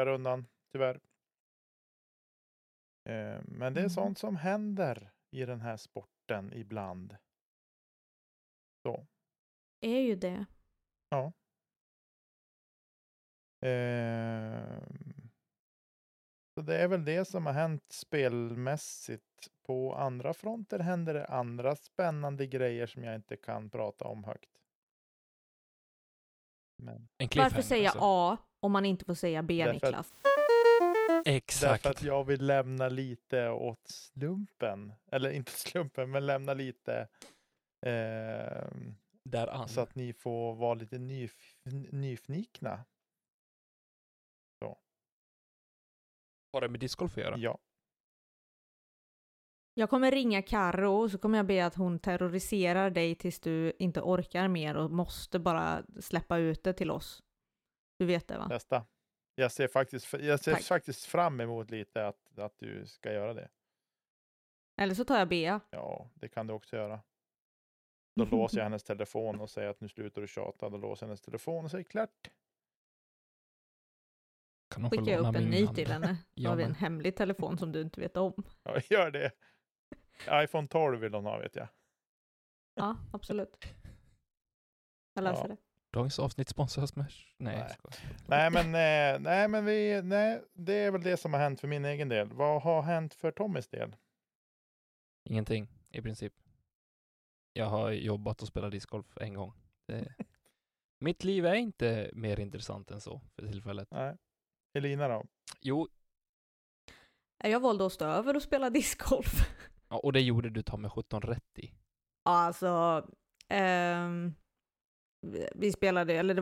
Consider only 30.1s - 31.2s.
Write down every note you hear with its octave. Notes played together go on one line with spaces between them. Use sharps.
C#5
D5
A#4
A#4
F4
A4
E4